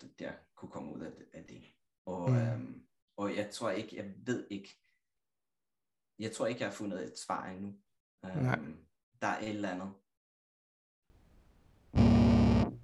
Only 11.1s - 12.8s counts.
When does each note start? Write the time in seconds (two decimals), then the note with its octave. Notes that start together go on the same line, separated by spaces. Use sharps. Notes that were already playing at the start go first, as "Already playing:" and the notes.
11.96 C2 G2 A#2 A#3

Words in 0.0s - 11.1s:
at jeg kunne komme ud af det. Af det. Og, Mm. um, og jeg tror ikke, jeg ved ikke, jeg tror ikke, jeg har fundet et svar endnu. Nej. Um, der er et eller andet